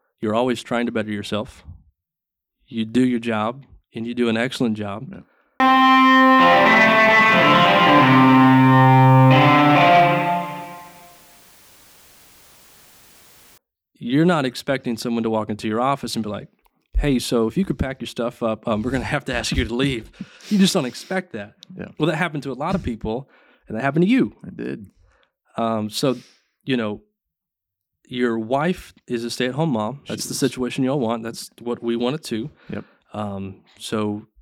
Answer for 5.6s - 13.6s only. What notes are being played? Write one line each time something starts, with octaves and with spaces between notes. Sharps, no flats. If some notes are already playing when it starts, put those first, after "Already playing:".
Already playing: C4
F3
G3
A3
A3
A3
A3
F3
D3
F3
G3
F3
D3
C3
D3
F3